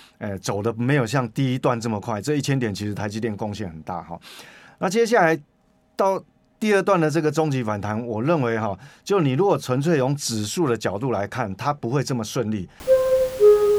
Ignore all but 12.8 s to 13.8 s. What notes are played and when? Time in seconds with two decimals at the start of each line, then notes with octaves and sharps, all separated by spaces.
12.88 C5
13.40 G#4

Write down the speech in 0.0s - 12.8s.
呃，走的没有像第一段这么快。这一千点其实台积电贡献很大，哈。那接下来到第二段的这个终极反弹，我认为哈，就你如果纯粹从指数的角度来看，它不会这么顺利。